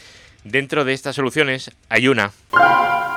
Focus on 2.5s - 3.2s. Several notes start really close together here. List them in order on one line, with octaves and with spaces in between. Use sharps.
C6 F6 F5 G5 B5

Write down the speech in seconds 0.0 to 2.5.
Dentro de estas soluciones hay una